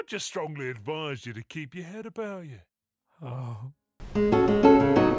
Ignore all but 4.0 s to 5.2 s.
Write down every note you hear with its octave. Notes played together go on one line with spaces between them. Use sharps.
G#3
C#4 F#4 A4
G#3
C#4 F#4 A4
C#3
F#3 B3 D#4 F#4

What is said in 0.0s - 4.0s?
just strongly advise you to keep your head about you. Oh,